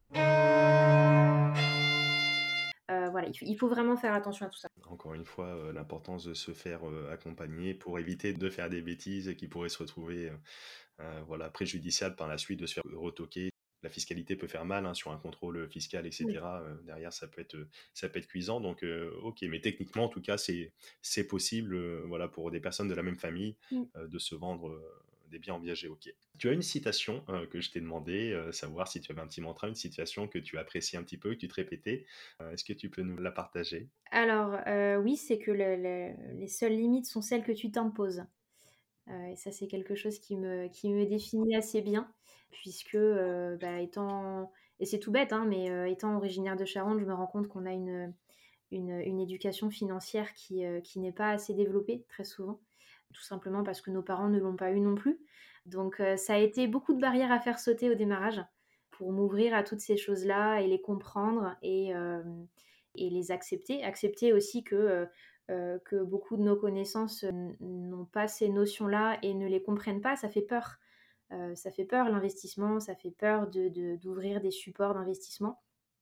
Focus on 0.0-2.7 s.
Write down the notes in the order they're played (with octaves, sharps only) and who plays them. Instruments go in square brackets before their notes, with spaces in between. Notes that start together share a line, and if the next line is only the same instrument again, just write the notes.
[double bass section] D3 [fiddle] D#4
[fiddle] F5